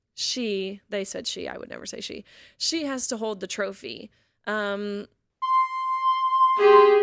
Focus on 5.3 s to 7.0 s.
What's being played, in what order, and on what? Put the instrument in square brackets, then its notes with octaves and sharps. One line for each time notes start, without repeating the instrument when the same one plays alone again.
[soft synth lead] C6
[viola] G4 G#4